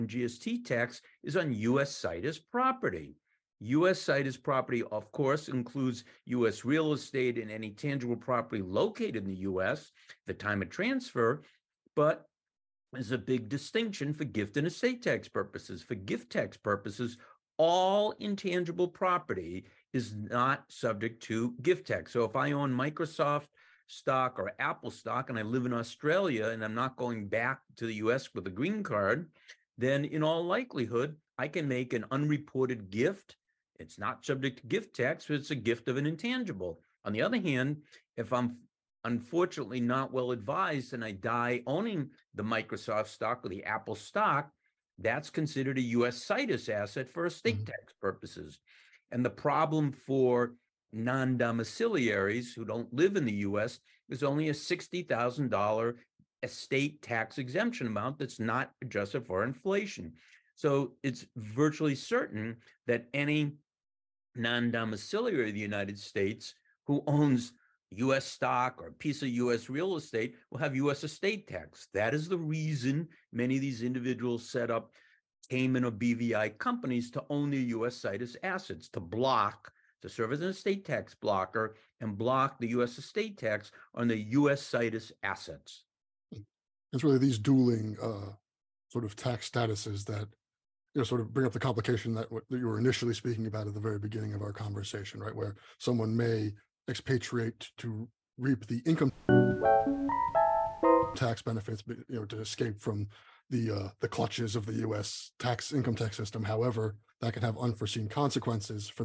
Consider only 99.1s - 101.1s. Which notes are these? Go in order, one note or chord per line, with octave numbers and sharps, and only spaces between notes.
B2 G3 D4 F#4 F#6
A4 C#5 E5 G5
C#4
A#5 B5
E5 G#5 A5
E4 B4 C5 A#5 C6 D#6